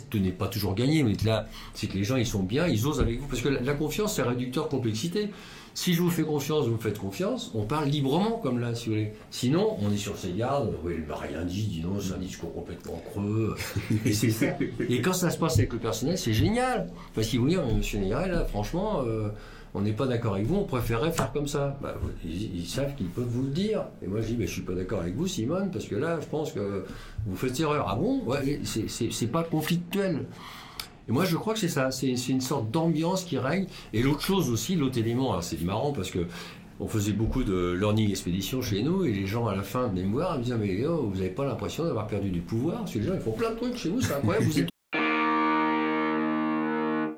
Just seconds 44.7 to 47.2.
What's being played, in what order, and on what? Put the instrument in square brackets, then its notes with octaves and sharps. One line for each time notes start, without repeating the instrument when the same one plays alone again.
[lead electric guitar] D#3 A#3